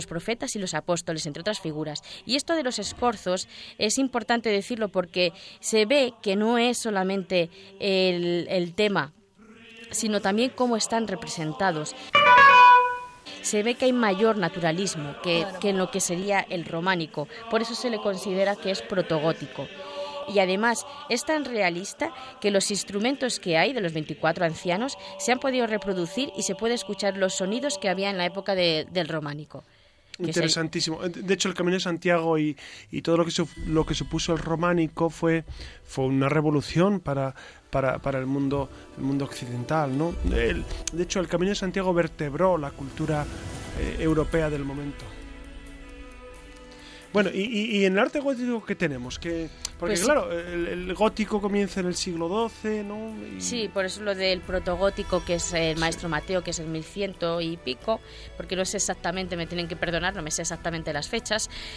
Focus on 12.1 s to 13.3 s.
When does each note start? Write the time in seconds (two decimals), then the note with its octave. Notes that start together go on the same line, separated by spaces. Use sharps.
12.15 D5
12.26 B4
12.38 C#5
12.49 B4